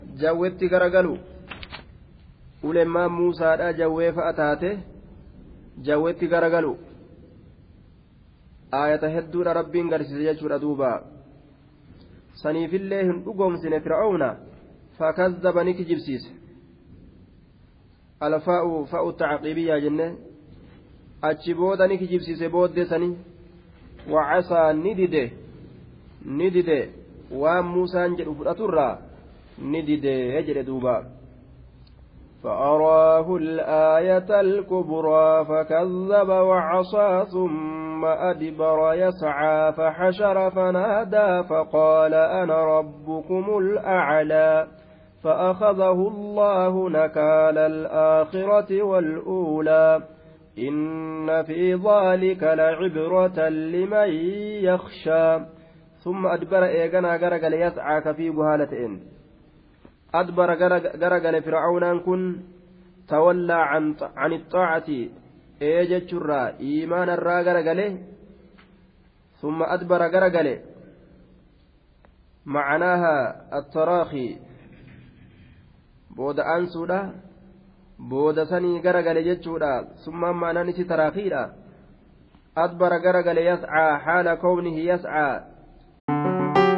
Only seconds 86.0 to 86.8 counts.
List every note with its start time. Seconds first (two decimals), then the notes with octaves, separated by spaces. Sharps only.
86.08 D3
86.25 F#3
86.39 D3
86.55 F#3 G4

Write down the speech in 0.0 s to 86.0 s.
jawwetti garagalu. Uleen maa muusaadha jawwee fa'a taate jawwetti garagalu. Aayata hedduudha rabbiin garsiise jechuudha duuba saniifillee hin dhugoomsine fir'aawna fakkazzaba ni kijibsiise alfaa'u fa'u tacqiibiyyaa jenne achi booda ni kijibsiise booddee sanii wacasaa ni dide ni dide waan muusaan jedhu fudhaturraa ni didee jedhe duuba فأراه الآية الكبرى فكذب وعصى ثم أدبر يسعى فحشر فنادى فقال أنا ربكم الأعلى فأخذه الله نكال الآخرة والأولى إن في ذلك لعبرة لمن يخشى ثم أدبر إيقنا قرق ليسعى كفي بهالة adbara garagale fir'aawnaan kun tawallaa an ixaacati ee jechuirraa iimaanarraa garagale summa adbara garagale macanaaha attaraahi booda aansuudha booda sanii garagale jechuudha summaan maanaan isi taraakiidha adbara garagale yascaa haala kownihi yascaa